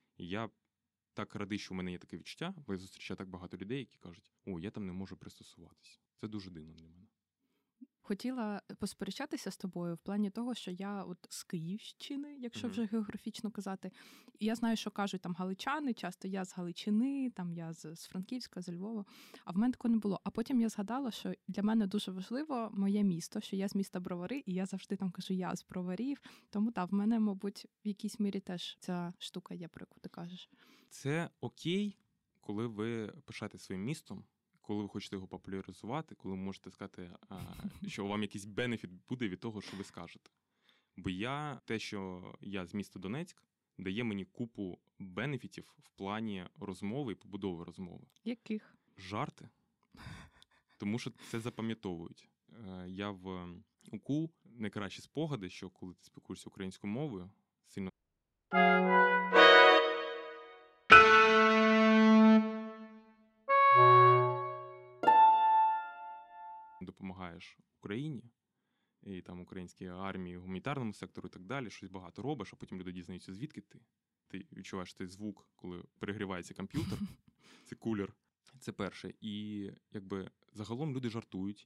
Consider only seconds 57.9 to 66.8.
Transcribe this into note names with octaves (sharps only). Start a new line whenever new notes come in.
F#3 G#4 F5
B4
E4 F#4 A#4 B4 C#5 D#5
A3 E6 F#6 D#7
C#5
B2
F5 A5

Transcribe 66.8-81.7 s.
допомагаєш Україні і там українській армії, гуманітарному сектору і так далі, щось багато робиш, а потім люди дізнаються, звідки ти. Ти відчуваєш цей звук, коли перегрівається комп'ютер, це кулер. Це перше. І якби загалом люди жартують,